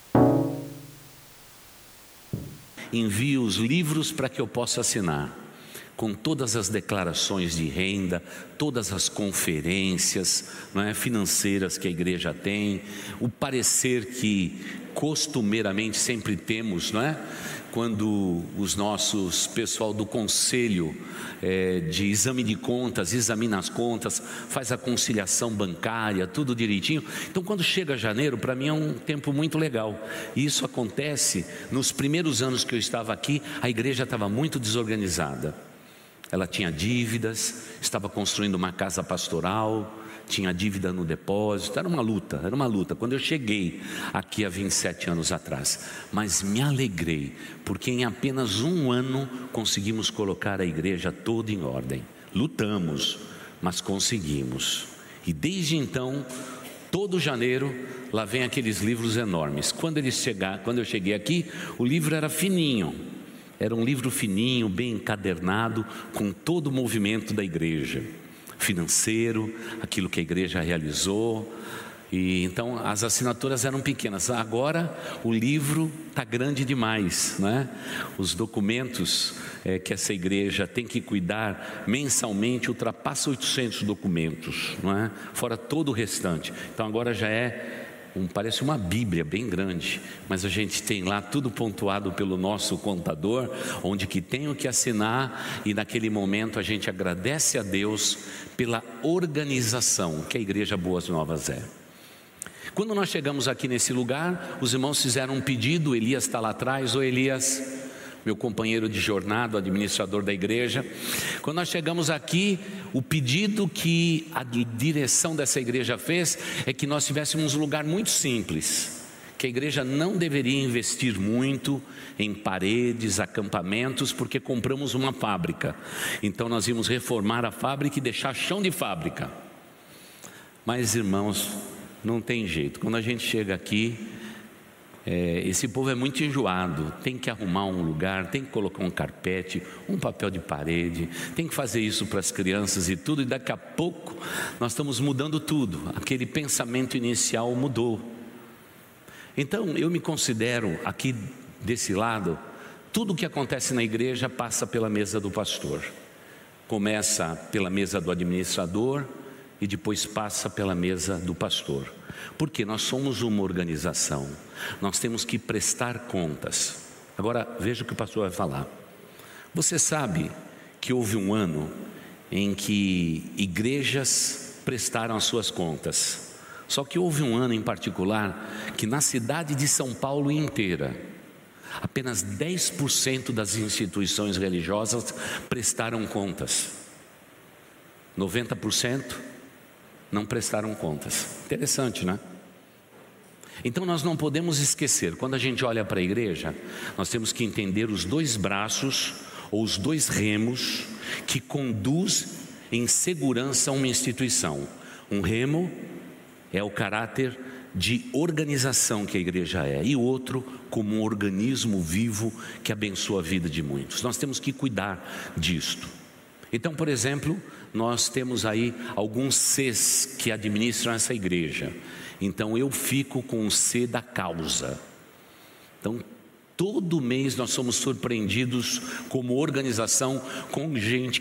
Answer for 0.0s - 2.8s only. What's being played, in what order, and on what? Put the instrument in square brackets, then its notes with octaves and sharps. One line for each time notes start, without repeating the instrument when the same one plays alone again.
[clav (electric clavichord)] B2 D3 C#4 D#4 E4 F#4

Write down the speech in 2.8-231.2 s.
envia os livros para que eu possa assinar com todas as declarações de renda, todas as conferências é, financeiras que a igreja tem, o parecer que costumeiramente sempre temos, não é? Quando os nossos pessoal do conselho é, de exame de contas examina as contas, faz a conciliação bancária, tudo direitinho. Então, quando chega janeiro, para mim é um tempo muito legal. E isso acontece nos primeiros anos que eu estava aqui, a igreja estava muito desorganizada Ela tinha dívidas, estava construindo uma casa pastoral, tinha dívida no depósito, era uma luta, era uma luta. Quando eu cheguei aqui há 27 anos atrás, mas me alegrei, porque em apenas um ano conseguimos colocar a igreja toda em ordem. Lutamos, mas conseguimos. E desde então, todo janeiro, lá vem aqueles livros enormes. Quando eles chegar, quando eu cheguei aqui, o livro era fininho. Era um livro fininho, bem encadernado, com todo o movimento da igreja, financeiro, aquilo que a igreja realizou. E então as assinaturas eram pequenas. Agora o livro está grande demais, né? Os documentos é, que essa igreja tem que cuidar mensalmente ultrapassa 800 documentos, não é? Fora todo o restante. Então agora já é um, parece uma Bíblia bem grande, mas a gente tem lá tudo pontuado pelo nosso contador, onde que tem o que assinar, e naquele momento a gente agradece a Deus pela organização que a Igreja Boas Novas é. Quando nós chegamos aqui nesse lugar, os irmãos fizeram um pedido, Elias está lá atrás, ou Elias, meu companheiro de jornada, administrador da igreja. Quando nós chegamos aqui, o pedido que a direção dessa igreja fez é que nós tivéssemos um lugar muito simples que a igreja não deveria investir muito em paredes, acampamentos, porque compramos uma fábrica. Então nós íamos reformar a fábrica e deixar chão de fábrica. Mas irmãos, não tem jeito. Quando a gente chega aqui, é, esse povo é muito enjoado, tem que arrumar um lugar, tem que colocar um carpete, um papel de parede, tem que fazer isso para as crianças e tudo, e daqui a pouco nós estamos mudando tudo, aquele pensamento inicial mudou. Então eu me considero aqui desse lado, tudo o que acontece na igreja passa pela mesa do pastor, começa pela mesa do administrador e depois passa pela mesa do pastor. Porque nós somos uma organização, nós temos que prestar contas. Agora, veja o que o pastor vai falar. Você sabe que houve um ano em que igrejas prestaram as suas contas. Só que houve um ano em particular que na cidade de São Paulo inteira, apenas 10% das instituições religiosas prestaram contas. 90% não prestaram contas. Interessante, né? Então nós não podemos esquecer, quando a gente olha para a igreja, nós temos que entender os dois braços ou os dois remos que conduz em segurança uma instituição. Um remo é o caráter de organização que a igreja é, e o outro como um organismo vivo que abençoa a vida de muitos. Nós temos que cuidar disto. Então, por exemplo, nós temos aí alguns Cs que administram essa igreja. Então, eu fico com o C da causa. Então, todo mês nós somos surpreendidos como organização com gente